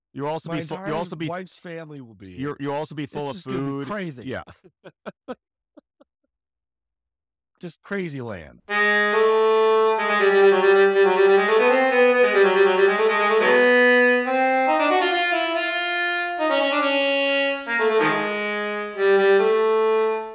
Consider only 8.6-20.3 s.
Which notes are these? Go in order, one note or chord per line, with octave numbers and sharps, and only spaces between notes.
G#3
A3
G#3
G#3
G3
G3
G3
F#3
G3
G3
G3
F#3
G3
G3
G#3
A3
B3
C4
B3
B3
G#3
G3
F#3
G3
F#3
G3
G#3
A3
G#3
G#3
A3
F#3 G#3 B3
C4
D#4
D4
F#4
F4
F4
E4
F4
D#4
C#4
C#4
D4
C#4
A#3
A3
A3
D#3 F3 G#3
G3
G3
A3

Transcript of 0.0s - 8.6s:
you also my be full, entire you also be wife's family will be. you're you also be full It's of just gonna be food. crazy. Yeah. just crazy land.